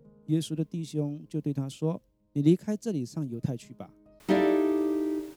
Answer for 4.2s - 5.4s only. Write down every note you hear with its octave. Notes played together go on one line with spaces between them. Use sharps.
D#4 E4 G4 A4 D5 F5